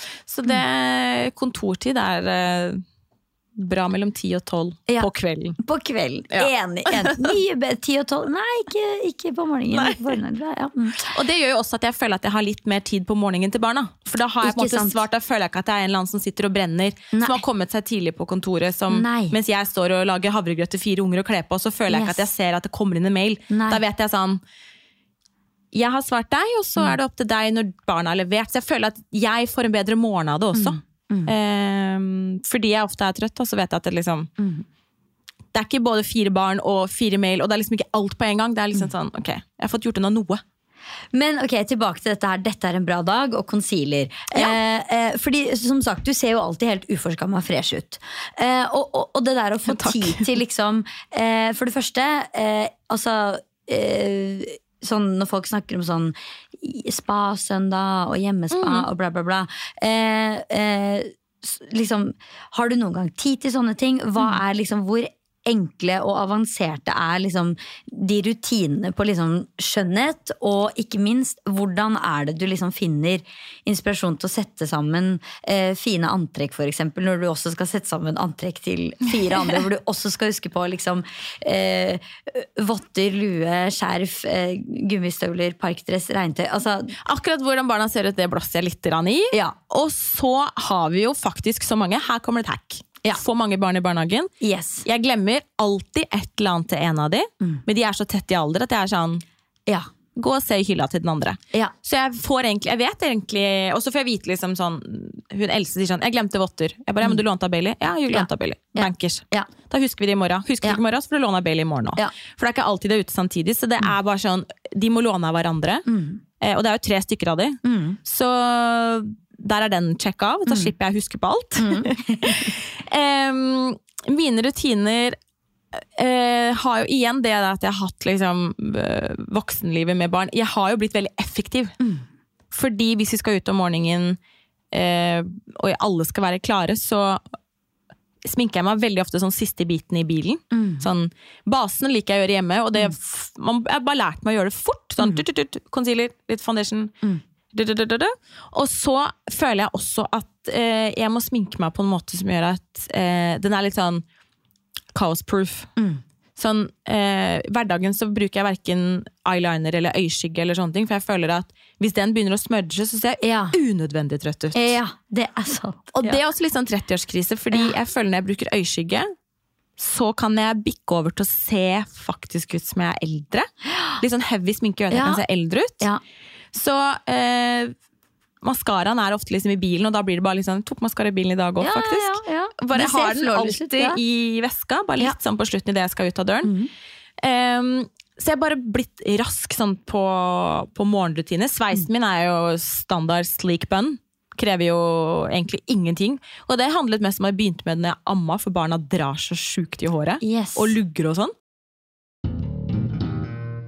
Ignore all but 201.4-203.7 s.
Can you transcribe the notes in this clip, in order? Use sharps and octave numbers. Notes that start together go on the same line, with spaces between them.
A1 E2
D1
A#1 G#2 C3 D#3
A1 D3 D#3
D#2 G#2 B2
A#2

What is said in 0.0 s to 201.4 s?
Så det kontortid er eh, bra mellom ti og tolv Ja. på kvelden. På kvelden. Ja. Enig. enig. Mye bedre. Ti og tolv. Nei, ikke, ikke på morgenen. På formiddagen. Ja. mm. Og det gjør jo også at jeg føler at jeg har litt mer tid på morgenen til barna. For da har jeg på en måte sant. svart, da føler jeg ikke at det er en eller annen som sitter og brenner, Nei. som har kommet seg tidlig på kontoret, som, mens jeg står og lager havregrøt til fire unger og kler på, så føler jeg ikke at jeg ser at det kommer inn en mail. Nei. Da vet jeg sånn Jeg har svart deg, og Mm. så er det opp til deg når barna har levert. Så jeg føler at jeg får en bedre morgen av det også. Mm. Ehm, fordi jeg ofte er trøtt, og så vet jeg at det liksom Mm. Det er ikke både fire barn og fire mail, og det er liksom ikke alt på en gang. Det er Mm. liksom sånn, ok, jeg har fått gjort unna noe. Men ok, tilbake til dette her. Dette er en bra dag, og concealer. Ja. Eh, eh, fordi som sagt, du ser jo alltid helt uforskamma fresh ut. Eh, og, og, og det der å få ja, tid til liksom eh, For det første, eh, altså eh, Sånn når folk snakker om sånn spa-søndag og hjemmespa og bla, bla, bla. Eh, eh, liksom, har du noen gang tid til sånne ting? Hva er liksom, hvor enkle og avanserte er liksom de rutinene på liksom skjønnhet? Og ikke minst, hvordan er det du liksom finner inspirasjon til å sette sammen eh, fine antrekk, for eksempel, når du også skal sette sammen antrekk til fire andre, hvor du også skal huske på liksom eh, votter, lue, skjerf, eh, gummistøvler, parkdress, regntøy. Altså, Akkurat hvordan barna ser ut, det blåser jeg litt i. ja. Og så har vi jo faktisk så mange. Her kommer det et hack. Ja. Få mange barn i barnehagen. Yes. Jeg glemmer alltid et eller annet til en av de, Mm. men de er så tett i alder at jeg er sånn Ja. Gå og se i hylla til den andre. Ja. Så jeg får egentlig, jeg vet egentlig Og så får jeg vite liksom sånn Hun eldste sier sånn 'Jeg glemte votter'. Jeg bare, ja, men du lånte av Bailey? Ja, jeg Mm. Lånte av Bailey. Bankers. Ja. Da husker vi det i morgen. Husker vi ikke i morgen, så får du låne av Bailey i morgen òg. Ja. For det er ikke alltid det er ute samtidig. Så det er bare sånn, de må låne av hverandre. Eh, og det er jo tre stykker av de. Mm. Så der er den sjekka av. Da slipper jeg å huske på alt. Em, mine rutiner uh, har jo igjen det at jeg har hatt liksom, uh, voksenlivet med barn. Jeg har jo blitt veldig effektiv. Fordi hvis vi skal ut om morgenen, uh, og alle skal være klare, så sminker jeg meg veldig ofte sånn siste biten i bilen. Sånn, basen liker jeg å gjøre hjemme, og det, f- man, jeg har bare lært meg å gjøre det fort. Sånn, tut, tut, tut, concealer, litt foundation. Du. Og så føler jeg også at eh, jeg må sminke meg på en måte som gjør at eh, den er litt sånn kaosproof. Mm. Sånn, eh, hverdagen så bruker jeg verken eyeliner eller øyeskygge, eller sånne ting, for jeg føler at hvis den begynner å smudge, så ser jeg Ja. unødvendig trøtt ut. Ja, det er sant. Og ja. det er også litt sånn 30-årskrise, fordi Ja. jeg føler når jeg bruker øyeskygge, så kan jeg bikke over til å se faktisk ut som jeg er eldre. Litt sånn heavy sminke gjør at jeg kan se eldre ut. Så eh, maskaraen er ofte liksom i bilen, og da blir det bare liksom Tok maskara i bilen i dag òg, Ja, faktisk. ja, ja. Bare har den alltid ut, i veska, bare litt sånn på slutten idet jeg skal ut av døren. Em, så jeg har bare blitt rask sånn på, på morgenrutine. Sveisen min er jo standard sleek bun. Krever jo egentlig ingenting. Og det handlet mest om at jeg begynte med den når jeg amma, for barna drar så sjukt i håret. Yes. Og lugger og sånn.